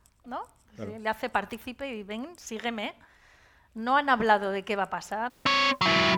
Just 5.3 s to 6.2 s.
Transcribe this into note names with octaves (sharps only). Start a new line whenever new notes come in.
C4 C#5
F#3 E4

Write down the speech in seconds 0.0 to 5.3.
¿no? Le hace partícipe y ven, sígueme. No han hablado de qué va a pasar.